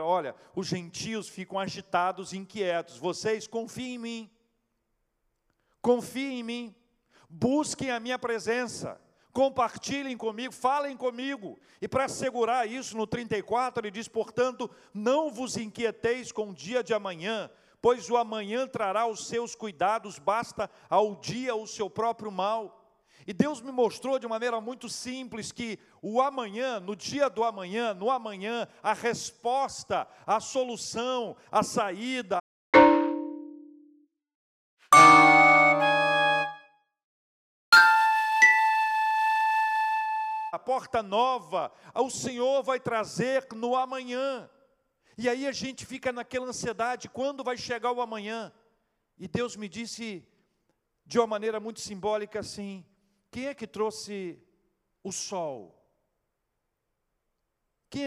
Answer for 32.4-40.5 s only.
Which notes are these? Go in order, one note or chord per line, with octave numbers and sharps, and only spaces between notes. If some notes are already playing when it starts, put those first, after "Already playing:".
D4 E4 A4 C5 D5 A#5
D#3 D4 F#5 D6
G#5
A5 F6 G6
B6